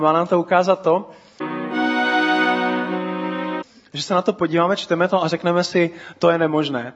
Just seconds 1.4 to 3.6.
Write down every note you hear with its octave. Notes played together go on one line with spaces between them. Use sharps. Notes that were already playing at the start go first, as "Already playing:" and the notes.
Already playing: D#3 F#3 B3 D#4
F#3 B3 D#4 F#5
F#3 C4 D#4